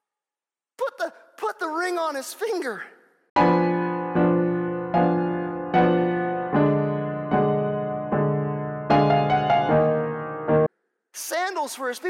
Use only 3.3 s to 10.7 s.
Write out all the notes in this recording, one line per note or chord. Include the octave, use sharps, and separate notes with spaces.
F3 B3 D4 G#5 B5
F3 B3 D4
F3 B3 D4 F5 G#5
F3 B3 D4 F#5
D3 G#3 D4
D3 G#3 D4 F#5
D3 G#3 D4
D3 G#3 D4 F5 G#5
F5
F#5
F5 G#5
D#3 A#3 D#4
D#3 A#3 D#4